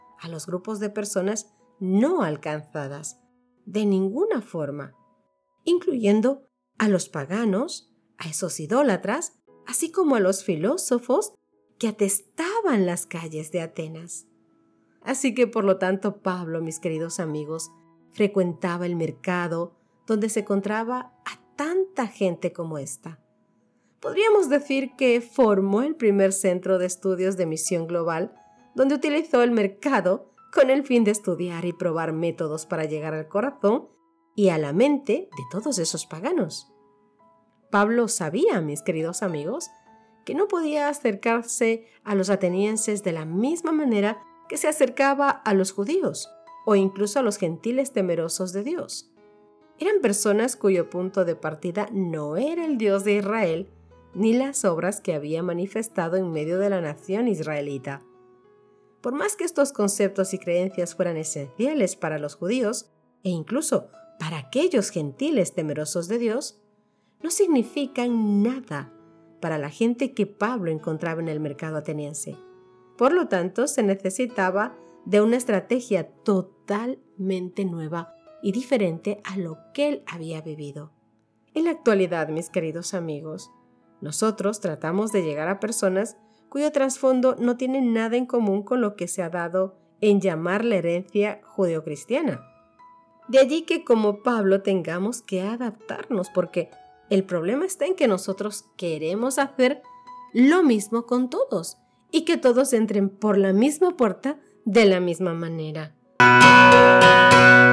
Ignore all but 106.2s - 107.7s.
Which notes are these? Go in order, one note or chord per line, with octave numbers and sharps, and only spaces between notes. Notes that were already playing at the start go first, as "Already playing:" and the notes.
Already playing: B2 F#4 B4
F#3 B3
B2
F#3 B3
B2 B4